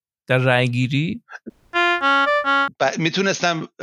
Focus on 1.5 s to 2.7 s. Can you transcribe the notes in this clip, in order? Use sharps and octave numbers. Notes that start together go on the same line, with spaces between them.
F4
C#4
D5
C#4